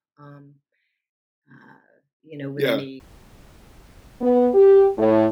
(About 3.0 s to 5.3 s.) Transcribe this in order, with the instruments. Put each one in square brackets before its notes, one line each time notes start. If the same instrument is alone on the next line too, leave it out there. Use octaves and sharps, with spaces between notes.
[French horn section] B3
G4
A2